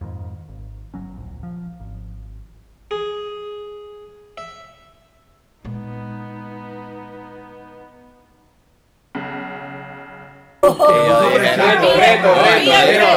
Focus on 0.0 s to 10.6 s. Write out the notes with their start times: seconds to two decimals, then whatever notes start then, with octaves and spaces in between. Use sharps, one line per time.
0.01 F2 G#2 D#3
0.48 G#1
0.94 G1 F#3 C#4
1.16 D1 A#1
1.43 F3
1.80 G#1
2.91 G#4
4.38 E5
5.65 A#2 G#3 B3 D#4
9.15 B1 C#3